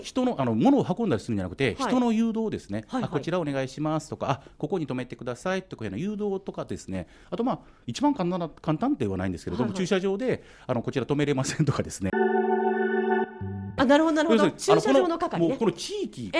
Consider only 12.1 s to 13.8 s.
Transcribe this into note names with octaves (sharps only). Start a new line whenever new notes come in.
A3 F#4 G4 F#5 A5
G2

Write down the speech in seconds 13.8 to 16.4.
あなるほどなるほど。駐車場の係ね。こもうこの地域、ええ。